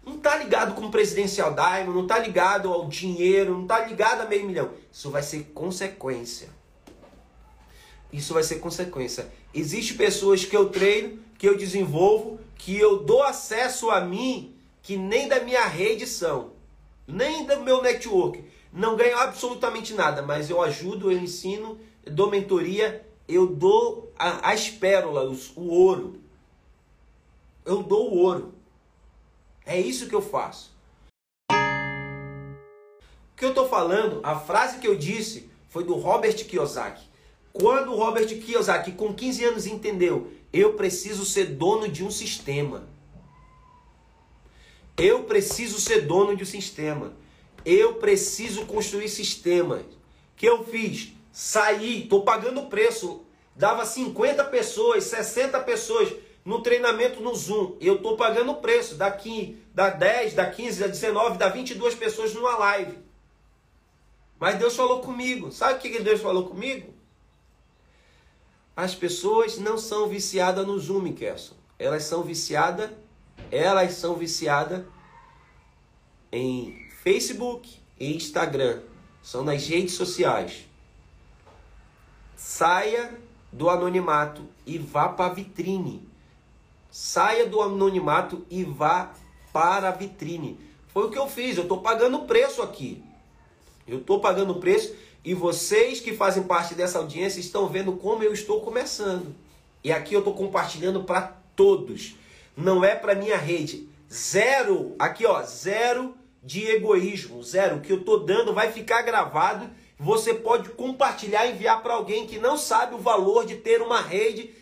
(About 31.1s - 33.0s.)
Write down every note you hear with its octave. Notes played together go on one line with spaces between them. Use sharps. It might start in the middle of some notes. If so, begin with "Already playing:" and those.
C2 C#3 G#4 D5 A#5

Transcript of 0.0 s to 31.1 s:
Não está ligado com o presidencial daimo, não está ligado ao dinheiro, não está ligado a meio milhão. Isso vai ser consequência. Isso vai ser consequência. Existem pessoas que eu treino, que eu desenvolvo, que eu dou acesso a mim, que nem da minha rede são nem do meu network. Não ganho absolutamente nada, mas eu ajudo, eu ensino, dou mentoria, eu dou a, as pérolas, o ouro. Eu dou o ouro. É isso que eu faço.